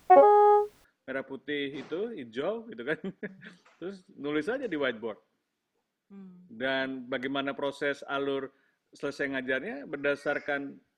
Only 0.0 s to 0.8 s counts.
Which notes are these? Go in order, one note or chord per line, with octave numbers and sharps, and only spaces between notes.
F#4
C#4
G#4